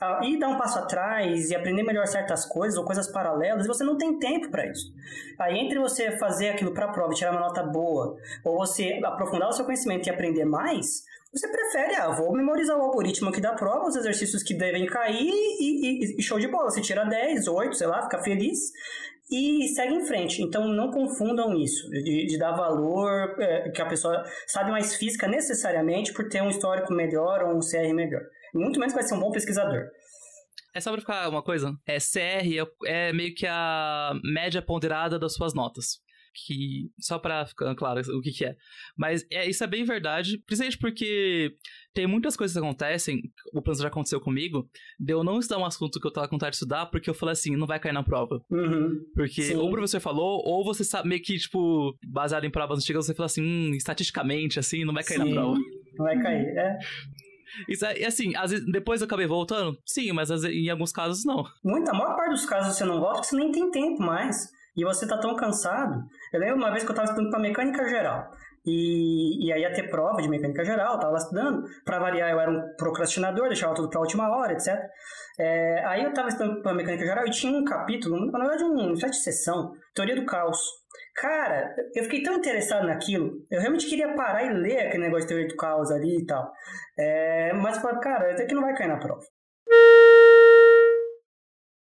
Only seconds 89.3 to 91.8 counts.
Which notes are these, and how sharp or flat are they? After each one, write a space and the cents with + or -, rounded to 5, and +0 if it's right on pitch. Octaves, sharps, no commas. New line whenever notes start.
A#4 -15